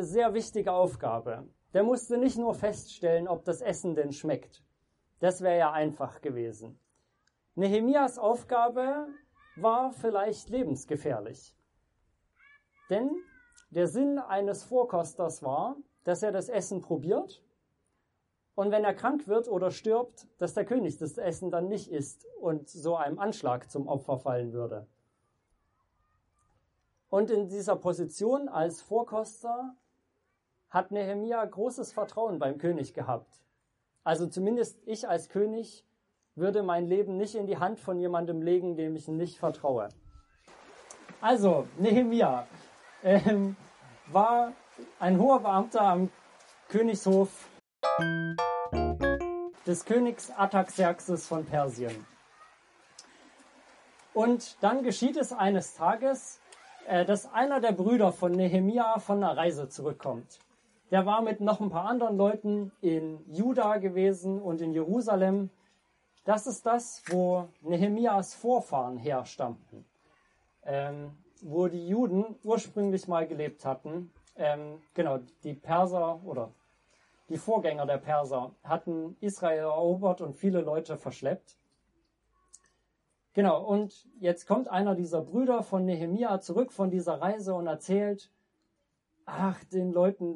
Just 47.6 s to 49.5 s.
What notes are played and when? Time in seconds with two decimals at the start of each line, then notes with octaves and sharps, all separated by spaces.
47.83 C5 D5 E5 G#5 D6 D#6
47.99 E3 E4 G6
48.38 B4 F5 A5 D6
48.73 D#2 D#3 F4 G#4 F5
49.00 B1 C#4 F4 C#5 G#6
49.20 F4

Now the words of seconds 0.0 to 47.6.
sehr wichtige Aufgabe. Der musste nicht nur feststellen, ob das Essen denn schmeckt. Das wäre ja einfach gewesen. Nehemias Aufgabe war vielleicht lebensgefährlich. Denn der Sinn eines Vorkosters war, dass er das Essen probiert und wenn er krank wird oder stirbt, dass der König das Essen dann nicht isst und so einem Anschlag zum Opfer fallen würde. Und in dieser Position als Vorkoster hat Nehemia großes Vertrauen beim König gehabt. Also zumindest ich als König würde mein Leben nicht in die Hand von jemandem legen, dem ich nicht vertraue. Also, Nehemia ähm, war ein hoher Beamter am Königshof